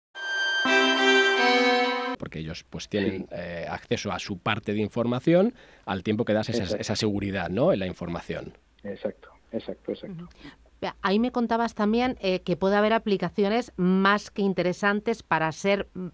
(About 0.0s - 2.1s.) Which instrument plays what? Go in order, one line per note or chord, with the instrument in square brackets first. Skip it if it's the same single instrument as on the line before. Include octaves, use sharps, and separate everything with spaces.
[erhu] G6
[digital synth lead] C4 [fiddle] E4 G4
[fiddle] G4
B3 F#5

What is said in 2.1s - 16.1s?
Porque ellos pues tienen eh, acceso a su parte de información al tiempo que das esa, seguridad, ¿no? En la información. Exacto, exacto, exacto. Ahí me contabas también eh, que puede haber aplicaciones más que interesantes para ser mm,